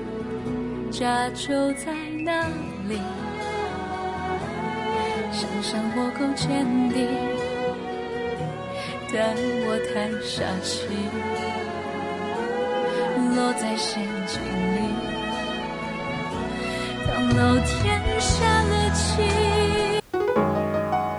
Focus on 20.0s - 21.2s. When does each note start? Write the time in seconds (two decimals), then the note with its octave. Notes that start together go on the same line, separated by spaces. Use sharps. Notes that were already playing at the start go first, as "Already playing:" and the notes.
20.14 F#4
20.20 G#4
20.28 B4
20.36 F#2 D#3 G#3 C#5
20.55 D#5
20.74 D#5
20.92 F#5